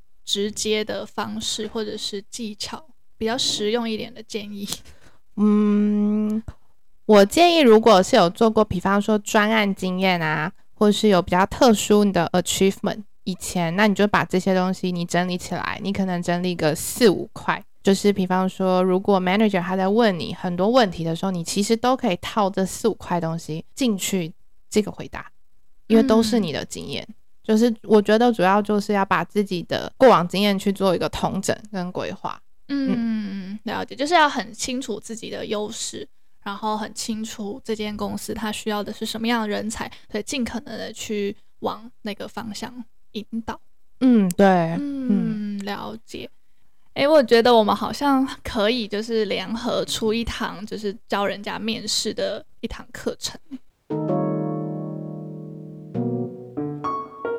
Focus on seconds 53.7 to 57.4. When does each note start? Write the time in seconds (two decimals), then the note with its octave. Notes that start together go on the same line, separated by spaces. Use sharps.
53.90 D#3 A3 D#4 A4
54.08 G3 C4 F4 C#5
55.95 B2 F#3 A#3 B3
56.57 D3
56.84 C#6
57.25 A#4